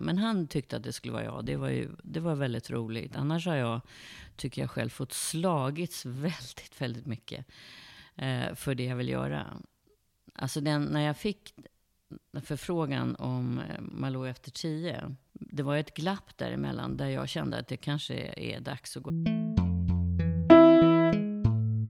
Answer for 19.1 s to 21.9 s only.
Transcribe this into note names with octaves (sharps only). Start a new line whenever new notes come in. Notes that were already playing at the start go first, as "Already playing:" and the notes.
Already playing: E3
A3
F2
F2
E3
C4 E4
E3
G#3
A2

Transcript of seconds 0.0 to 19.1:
Men han tyckte att det skulle vara jag. Det var, ju, det var väldigt roligt. Annars har jag, tycker jag själv, fått slagits väldigt, väldigt mycket eh, för det jag vill göra. Alltså den, när jag fick förfrågan om eh, Malou efter tio. Det var ett glapp däremellan där jag kände att det kanske är dags att gå